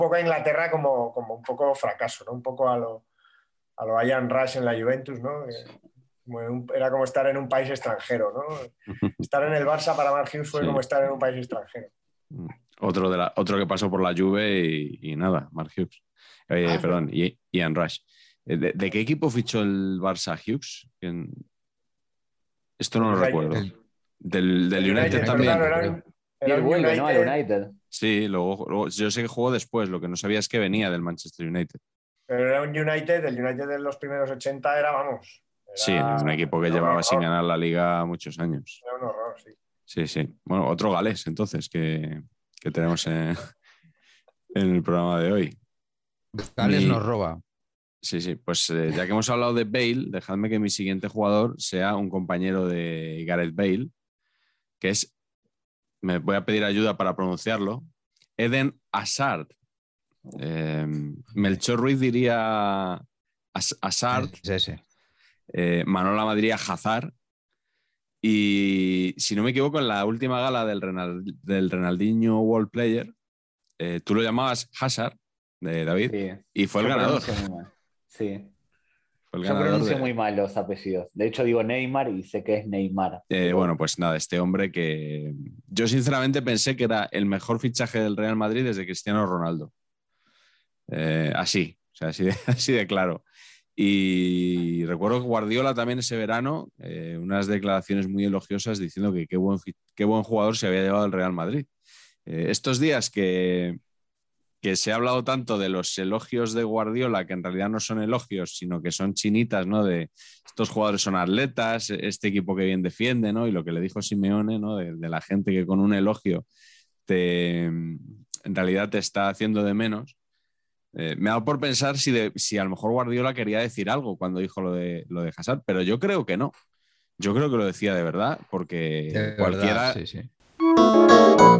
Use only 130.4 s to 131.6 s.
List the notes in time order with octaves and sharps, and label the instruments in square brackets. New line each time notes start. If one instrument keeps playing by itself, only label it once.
[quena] E4 [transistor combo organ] C#6
[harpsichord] A3 [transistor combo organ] B3 F4
[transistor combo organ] D#4 G#4 C#5 [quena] F4
[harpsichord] A3 A#3 C#4
[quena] G4
[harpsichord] A#1 F#5 [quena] B5